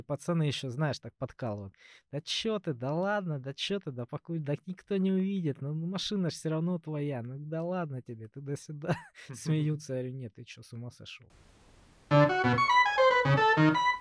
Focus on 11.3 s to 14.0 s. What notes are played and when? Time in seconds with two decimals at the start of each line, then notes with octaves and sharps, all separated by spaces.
12.11 D3
12.29 F#4
12.44 B2
12.58 C#6
12.69 B5
12.86 G#5
12.98 C5
13.11 B4
13.25 C#3
13.37 A4
13.57 D#3
13.75 B5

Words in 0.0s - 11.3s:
И пацаны еще, знаешь, так подкалывают. Да чё ты, да ладно, да чё ты, да покуй, да никто не увидит, ну ну, машина же все равно твоя, ну да ладно тебе, туда-сюда. Смеются, я говорю, нет, ты что, с ума сошел?